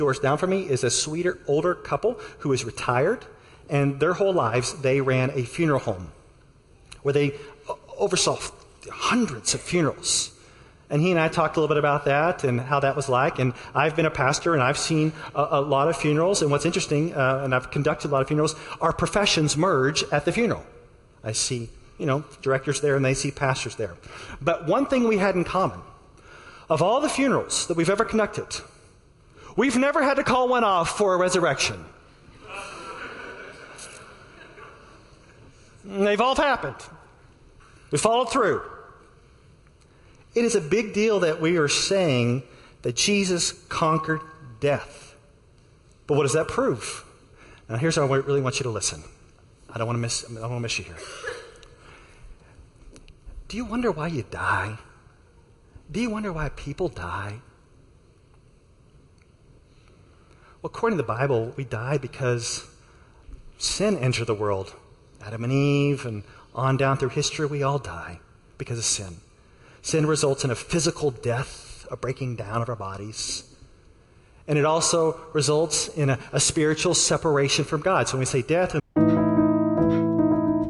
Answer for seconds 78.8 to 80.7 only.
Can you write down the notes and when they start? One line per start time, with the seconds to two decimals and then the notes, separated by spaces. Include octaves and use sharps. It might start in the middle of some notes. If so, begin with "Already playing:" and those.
78.96 A2 E3 D#4
79.17 E4
79.37 D#4
79.78 A2 E3 E4
80.18 D#4
80.31 E4
80.46 D#4